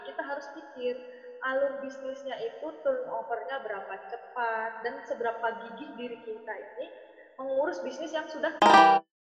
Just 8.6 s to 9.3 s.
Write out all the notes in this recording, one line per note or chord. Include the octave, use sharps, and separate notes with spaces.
E3 G3 G#3 G4 A#4